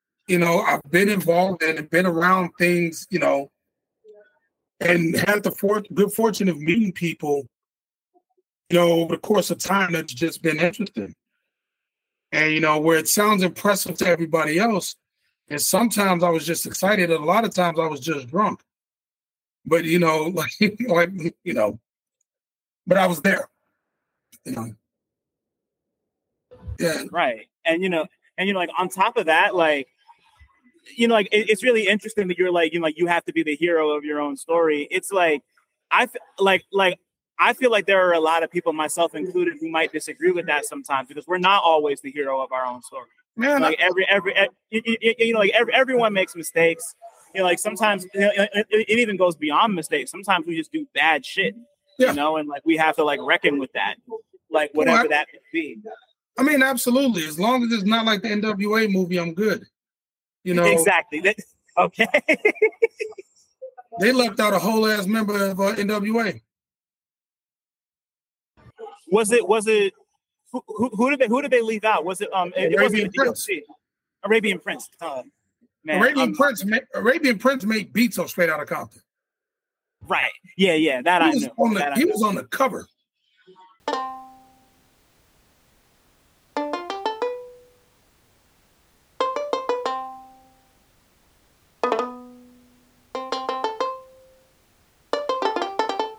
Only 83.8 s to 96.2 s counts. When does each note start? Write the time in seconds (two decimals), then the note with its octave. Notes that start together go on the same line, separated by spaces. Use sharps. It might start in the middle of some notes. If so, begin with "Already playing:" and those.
83.88 D4
83.93 C4
86.57 D4
86.73 F4
86.90 G4
87.05 A4
87.22 B4
89.20 C5
89.36 D5
89.53 C5
89.69 B4
89.86 C4
91.83 B3
91.92 A3
91.99 B3
93.15 C4
93.32 C4
93.49 C4
93.64 A4
93.80 C5
95.13 D5
95.29 C5
95.42 G4
95.45 A4
95.56 F4
95.62 G4
95.79 A4
95.89 G4
95.99 A4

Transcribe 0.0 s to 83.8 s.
you know, I've been involved and been around things, you know, and had the for- good fortune of meeting people, you know, over the course of time that's just been interesting. And you know, where it sounds impressive to everybody else, and sometimes I was just excited, and a lot of times I was just drunk. But you know, like like you know, but I was there. You know. Yeah. Right. And you know, and you know, like on top of that, like you know, like it, it's really interesting that you're like, you know, like you have to be the hero of your own story. It's like I like like I feel like there are a lot of people, myself included, who might disagree with that sometimes because we're not always the hero of our own story. Man, like every every, you, you know, like every, everyone makes mistakes. You know, like sometimes you know, it, it, even goes beyond mistakes. Sometimes we just do bad shit. Yeah. You know, and like we have to like reckon with that, like whatever well, I, that be. I mean, absolutely. As long as it's not like the NWA movie, I'm good. You know, exactly. okay. they left out a whole ass member of uh, NWA was it was it who, who, who, did they who did they leave out? Was it um it, Arabian it Prince? Arabian Prince. Uh, man, Arabian Prince. Arabian Prince made beats on Straight Outta Compton. Right. Yeah. Yeah. That he I know. On the, that he was on the cover.